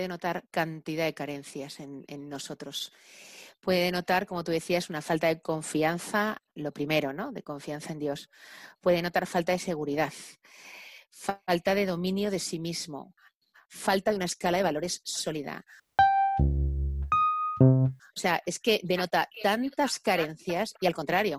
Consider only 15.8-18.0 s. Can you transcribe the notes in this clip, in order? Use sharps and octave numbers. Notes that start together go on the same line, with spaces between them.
G5
C#2
D#6
C3